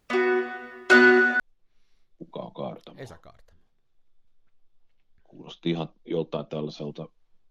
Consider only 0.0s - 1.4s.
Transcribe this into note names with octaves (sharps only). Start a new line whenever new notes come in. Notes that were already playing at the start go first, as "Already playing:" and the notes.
B3 F#4
B3 D#4 F#4 F#6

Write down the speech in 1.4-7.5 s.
Kuka on kaartama? Esa Kaartamo. Kuulosti ihan joltain tällaiselta